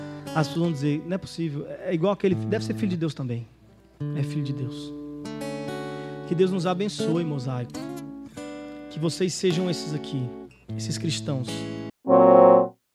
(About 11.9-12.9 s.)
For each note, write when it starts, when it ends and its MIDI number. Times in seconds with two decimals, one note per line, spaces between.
12.08 12.62 46
12.08 12.62 54
12.08 12.62 60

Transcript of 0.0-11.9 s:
as pessoas vão dizer: não é possível, é igual aquele, deve ser filho de Deus também. É filho de Deus. Que Deus nos abençoe, mosaico. Que vocês sejam esses aqui esses cristãos,